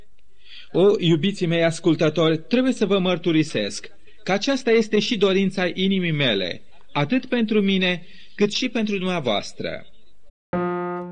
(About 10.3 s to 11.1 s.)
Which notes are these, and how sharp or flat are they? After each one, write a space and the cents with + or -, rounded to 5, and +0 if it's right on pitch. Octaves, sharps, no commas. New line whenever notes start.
F3 +20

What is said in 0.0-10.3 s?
O, iubiții mei ascultători, trebuie să vă mărturisesc că aceasta este și dorința inimii mele, atât pentru mine, cât și pentru dumneavoastră.